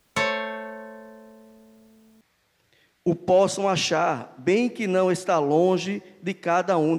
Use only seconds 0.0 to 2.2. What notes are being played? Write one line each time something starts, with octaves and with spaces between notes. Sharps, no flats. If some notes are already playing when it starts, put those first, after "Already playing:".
A3 C5 C#5